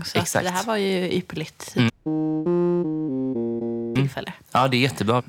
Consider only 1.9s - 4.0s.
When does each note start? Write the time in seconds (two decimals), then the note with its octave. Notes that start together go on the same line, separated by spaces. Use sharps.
2.06 D#3
2.46 F3
2.84 D#3
3.09 C3
3.35 A#2
3.61 A#2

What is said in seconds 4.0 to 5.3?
tillfälle. ja det är jättebra.